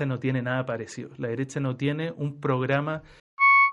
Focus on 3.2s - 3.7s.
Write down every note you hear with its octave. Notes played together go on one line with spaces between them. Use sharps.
C#6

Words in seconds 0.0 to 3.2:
no tiene nada parecido. La derecha no tiene un programa